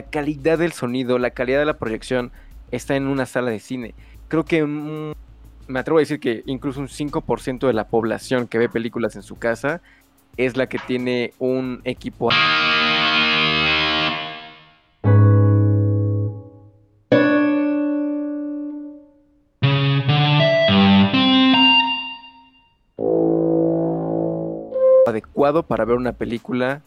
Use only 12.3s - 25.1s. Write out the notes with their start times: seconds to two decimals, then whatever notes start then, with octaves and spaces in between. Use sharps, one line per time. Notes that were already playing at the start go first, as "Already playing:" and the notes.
12.31 D#3 A#3
15.04 G#2 C#4 B4
17.12 D4 C#5
19.63 C#3
20.08 D3
20.40 E5
20.68 G2
21.14 C4
21.54 A#5
22.98 A1
24.73 C5